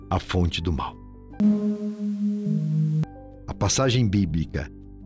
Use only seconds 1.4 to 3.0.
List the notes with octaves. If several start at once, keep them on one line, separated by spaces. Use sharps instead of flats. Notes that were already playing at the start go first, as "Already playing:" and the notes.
Already playing: G#3
G#3
D#3